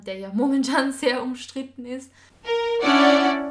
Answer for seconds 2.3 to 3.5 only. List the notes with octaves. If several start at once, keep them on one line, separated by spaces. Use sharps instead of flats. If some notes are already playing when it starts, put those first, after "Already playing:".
A#4
C#4 D4 E4 D5 F#5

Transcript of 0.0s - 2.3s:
der ja momentan sehr umstritten ist,